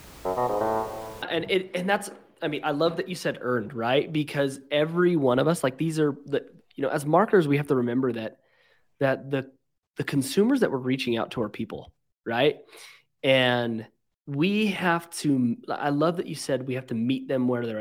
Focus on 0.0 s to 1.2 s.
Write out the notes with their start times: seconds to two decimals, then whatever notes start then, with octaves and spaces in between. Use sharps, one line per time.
0.25 F#2
0.37 B2
0.48 G#2
0.60 A2